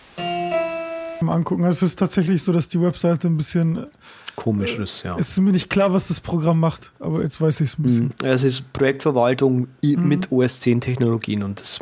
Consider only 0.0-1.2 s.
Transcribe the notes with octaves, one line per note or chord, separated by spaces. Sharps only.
F3
E4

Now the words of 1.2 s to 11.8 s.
mal angucken. Also es ist tatsächlich so, dass die Webseite ein bisschen komisch ist, ja. Es ist mir nicht klar, was das Programm macht, aber jetzt weiß ich es ein bisschen. Mhm. Es ist Projektverwaltung mhm. mit OS 10 Technologien und das